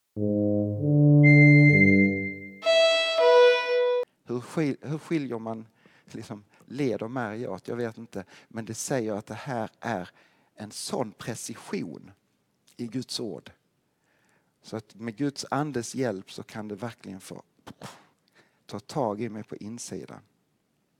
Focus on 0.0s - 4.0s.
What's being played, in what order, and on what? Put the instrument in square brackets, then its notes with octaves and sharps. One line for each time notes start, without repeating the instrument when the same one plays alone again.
[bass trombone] G#2
D3
[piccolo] C7
[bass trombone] G2
[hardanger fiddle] E5
B4